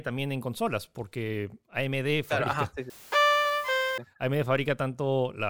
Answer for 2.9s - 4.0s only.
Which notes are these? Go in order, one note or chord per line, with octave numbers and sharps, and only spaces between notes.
D5
C5